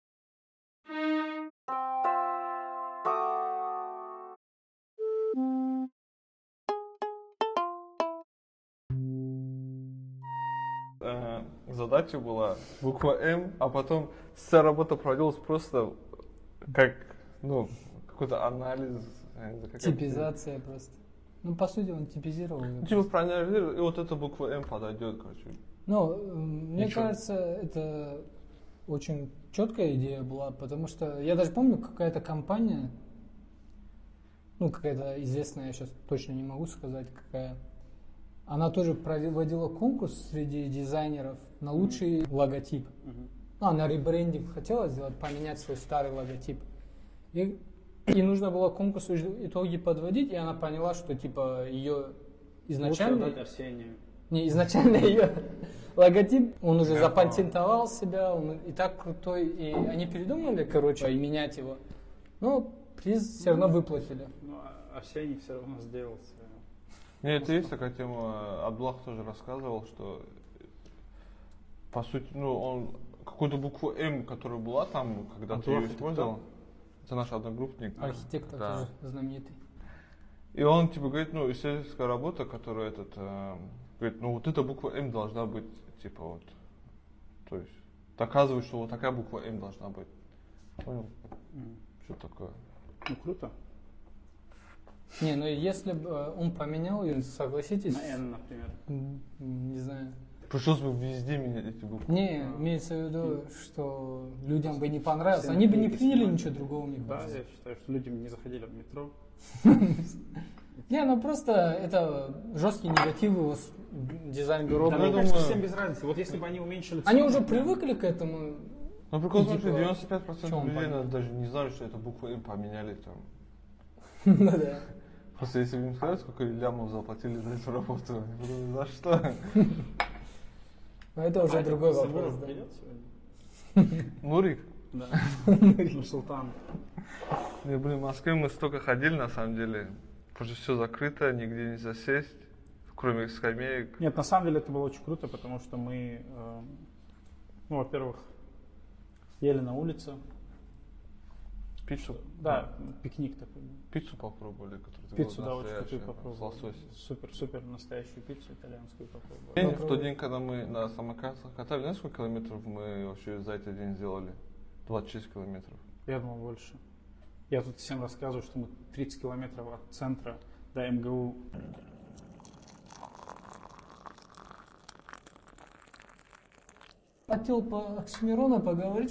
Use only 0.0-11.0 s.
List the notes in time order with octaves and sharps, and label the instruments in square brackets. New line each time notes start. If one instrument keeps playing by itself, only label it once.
[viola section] D#4
[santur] C4 G5
F4 C5 E5
A3 F#4 D6 D#6
[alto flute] A4
C4
[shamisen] G#4
G#4
A4
F4
E4
[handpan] C3
[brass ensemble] A#5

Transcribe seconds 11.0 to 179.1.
э, задача была буква М, а потом вся работа проводилась просто как, ну, какой-то анализ. Типизация просто. Ну, по сути, он типизировал. Ну, Типа проанализировал, и вот эта буква М подойдет, короче. Ну, э, мне Ничего. кажется, это очень четкая идея была, потому что я даже помню, какая-то компания, ну, какая-то известная, я сейчас точно не могу сказать, какая, она тоже проводила конкурс среди дизайнеров на лучший логотип. Мгм. Ну, она ребрендинг хотела сделать, поменять свой старый логотип. И, и нужно было к конкурсу итоги подводить, и она поняла, что, типа, ее изначально... Отдать Арсению. Не, изначально ее логотип, он уже запатентовал себя, он и так крутой, и они передумали, короче, и менять его. Но приз все равно выплатили. Ну, а Арсений все равно сделал свое. Нет, это есть такая тема, Абдуллах тоже рассказывал, что по сути, ну, он какую-то букву М, которая была там, когда ты ее использовал, это наш одногруппник. Архитектор Да. тоже знаменитый. И он типа говорит, ну, исследовательская работа, которая этот, э, говорит, ну, вот эта буква М должна быть, типа вот, то есть, доказывает, что вот такая буква М должна быть. Понял? М. Что такое? Ну, круто. Не, ну если бы э, он поменял ее, согласитесь, На N, например. не знаю. Пришлось бы везде менять эти буквы. Не, имеется в виду, что людям бы не понравилось, они бы не приняли ничего другого, мне Да, кажется. я считаю, что люди не заходили в метро. Не, ну просто это жесткий негатив его с- дизайн-бюро. Да, мне кажется, всем без разницы. Вот если бы они уменьшили Они уже да. привыкли к этому. Ну, прикол в том, Типа, что 95% чё он людей даже не знали, что это букву М поменяли там. Ну да. Просто если бы им сказать, сколько лямов заплатили за эту работу, за что? Но это уже А другой это вопрос, да. придет сегодня? Нурик? Да. Нурсултан. Не, блин, в Москве мы столько ходили, на самом деле. Потому что все закрыто, нигде нельзя сесть, кроме скамеек. Нет, на самом деле это было очень круто, потому что мы, э, ну, во-первых, ели на улице. Пиццу? Да, пикник такой. Пиццу попробовали, которую ты Пиццу, да, очень крутую попробовал. С лососем. Супер, супер настоящую пиццу итальянскую попробовал. День, в тот день, когда мы на самокатах катали, знаешь, сколько километров мы вообще за этот день сделали? 26 километров. Я думал больше. Я тут всем рассказываю, что мы 30 километров от центра до МГУ. Хотел по Оксимирона поговорить,